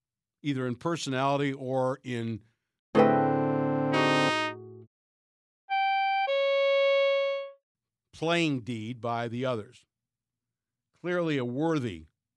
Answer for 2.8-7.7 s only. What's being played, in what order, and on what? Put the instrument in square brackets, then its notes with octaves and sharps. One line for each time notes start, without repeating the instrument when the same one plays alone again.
[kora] A2 D#5 E5 [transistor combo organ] D3 C4 [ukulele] G#4 B4 G5
[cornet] D#4 [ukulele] F#4 G#4
[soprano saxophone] G5
C#5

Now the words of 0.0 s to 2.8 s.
either in personality or in